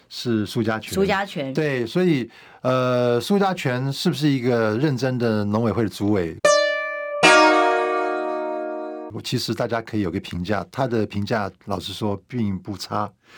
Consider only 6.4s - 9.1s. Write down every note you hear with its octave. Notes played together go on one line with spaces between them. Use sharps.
D5
A#3 D#4 F#4